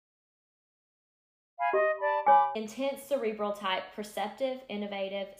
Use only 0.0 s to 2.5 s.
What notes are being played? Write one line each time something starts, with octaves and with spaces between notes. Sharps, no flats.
F5 G#5 B5
G4 D#5 E5
D5 A5 B5
C#5 G#5 B5 D6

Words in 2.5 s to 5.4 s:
intense cerebral type, perceptive, innovative,